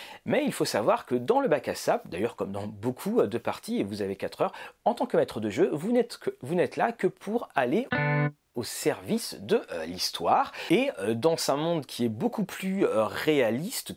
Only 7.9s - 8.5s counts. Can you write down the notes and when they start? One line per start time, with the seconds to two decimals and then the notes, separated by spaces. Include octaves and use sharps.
7.92 B3
7.95 D4
7.97 D3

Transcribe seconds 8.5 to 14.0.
au service de euh, l'histoire, et euh, dans un monde qui est beaucoup plus réaliste